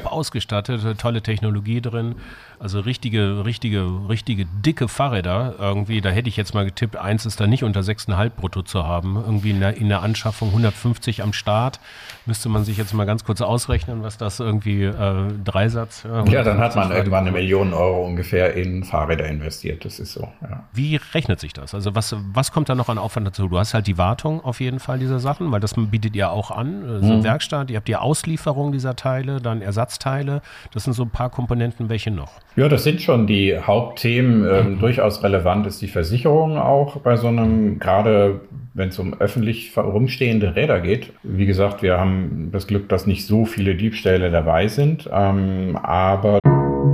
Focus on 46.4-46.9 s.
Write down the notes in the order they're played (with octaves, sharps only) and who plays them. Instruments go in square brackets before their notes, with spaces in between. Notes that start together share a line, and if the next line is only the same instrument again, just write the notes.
[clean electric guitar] C#2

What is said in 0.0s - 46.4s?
top ausgestattet, tolle Technologie drin. Also richtige, richtige, richtige dicke Fahrräder irgendwie. Da hätte ich jetzt mal getippt, eins ist da nicht unter 6,5 brutto zu haben. Irgendwie in der, in der Anschaffung 150 am Start. Müsste man sich jetzt mal ganz kurz ausrechnen, was das irgendwie äh, Dreisatz. Äh, ja, dann hat man irgendwann eine Million Euro ungefähr in Fahrräder investiert. Das ist so. Ja. Wie rechnet sich das? Also was, was kommt da noch an Aufwand dazu? Du hast halt die Wartung auf jeden Fall dieser Sachen, weil das bietet ihr auch an. So mhm. Werkstatt, ihr habt die Auslieferung dieser Teile, dann Ersatzteile. Das sind so ein paar Komponenten. Welche noch? Ja, das sind schon die Hauptthemen. Ähm, mhm. Durchaus relevant ist die Versicherung auch bei so einem, gerade wenn es um öffentlich rumstehende Räder geht. Wie gesagt, wir haben das Glück, dass nicht so viele Diebstähle dabei sind, ähm, aber